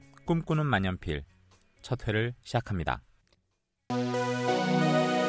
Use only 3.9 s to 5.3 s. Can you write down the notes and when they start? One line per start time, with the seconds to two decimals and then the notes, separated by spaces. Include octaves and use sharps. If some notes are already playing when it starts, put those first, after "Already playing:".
Already playing: B2 B3
4.14 B4
4.47 D#3 F#3 B3 F#5
4.81 D#5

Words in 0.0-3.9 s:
꿈꾸는 만년필 첫 회를 시작합니다.